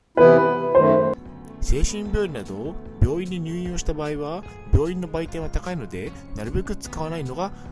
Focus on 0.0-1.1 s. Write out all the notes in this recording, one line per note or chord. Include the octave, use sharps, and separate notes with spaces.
C3 E3 B3 E4 B4
F#2 D#3 A3 C5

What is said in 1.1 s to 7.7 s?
精神病院など病院に入院をした場合は病院の売店は高いのでなるべく使わないのが